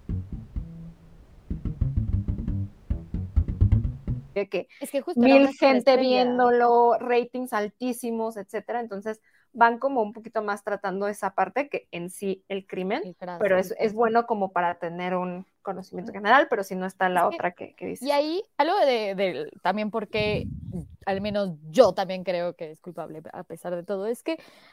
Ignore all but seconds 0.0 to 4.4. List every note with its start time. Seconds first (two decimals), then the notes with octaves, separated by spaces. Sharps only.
0.09 F#2
0.32 A2
0.56 E3
1.51 D#3
1.65 D#3
1.81 C3
1.97 A2
2.08 F#2
2.13 G2
2.28 G2
2.38 A2
2.48 G2
2.90 E2
3.14 F#2
3.36 E2
3.48 F#2
3.61 G2
3.72 A2
3.84 B2
4.08 B2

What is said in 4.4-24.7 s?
de que, mil gente viéndolo, ratings altísimos, etcétera. Entonces, van como un poquito más tratando esa parte que en sí el crimen, pero es, es, bueno como para tener un conocimiento general, pero si no está la otra que, que, dice. Y ahí, algo de, de, también porque al menos yo también creo que es culpable a pesar de todo, es que